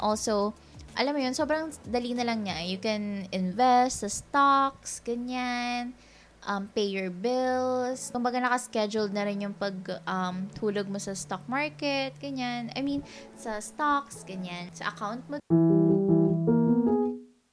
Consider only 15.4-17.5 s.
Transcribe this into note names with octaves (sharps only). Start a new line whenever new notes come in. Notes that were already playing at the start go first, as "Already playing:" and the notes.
E3
G3
G3
E3
E3
A#3
B3
G#4